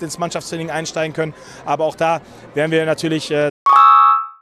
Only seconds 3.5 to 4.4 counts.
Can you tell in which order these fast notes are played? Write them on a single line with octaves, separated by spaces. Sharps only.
C#6 D#6 G#5 E6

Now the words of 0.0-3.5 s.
ins Mannschaftstraining einsteigen können. Aber auch da werden wir natürlich äh,